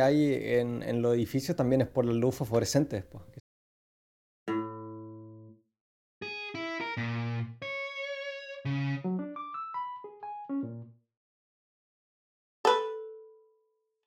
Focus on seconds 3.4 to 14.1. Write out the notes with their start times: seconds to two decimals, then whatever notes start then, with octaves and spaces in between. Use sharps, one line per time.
4.48 A2
6.22 G#4
6.55 E4
6.81 A#4
6.97 A#2
7.62 C#5
8.65 C#3
9.04 F#3
9.19 D4
9.36 D6
9.54 E6
9.74 B5
10.04 G#4
10.23 G#5
10.49 C#4
10.63 A#2
12.65 A4 B4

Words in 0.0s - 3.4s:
hay en, los edificios también es por las luces fosforescentes, pues, que